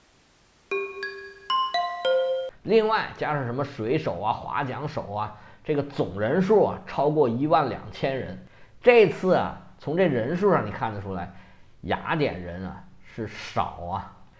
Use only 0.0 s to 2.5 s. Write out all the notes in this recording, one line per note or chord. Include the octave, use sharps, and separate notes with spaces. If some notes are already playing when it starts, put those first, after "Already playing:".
G4
G#6
C6
F5
C5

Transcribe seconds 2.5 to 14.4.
另外加上什么水手啊、划桨手啊，这个总人数啊超过一万两千人。这次啊，从这人数上你看得出来，雅典人啊是少啊，